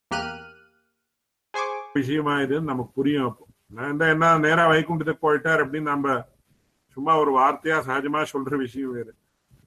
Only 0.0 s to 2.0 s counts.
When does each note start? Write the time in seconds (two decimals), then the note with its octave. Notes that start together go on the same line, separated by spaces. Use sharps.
0.11 E2 A#3 G4 F6 F#6 D#7
1.54 G#4 C5 G#5 C#6 D6